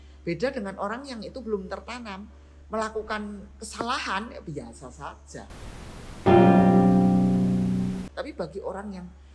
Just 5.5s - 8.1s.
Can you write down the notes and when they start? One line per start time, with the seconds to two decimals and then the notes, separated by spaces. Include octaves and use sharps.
6.26 B1 F#2 G3 C4 F4 G4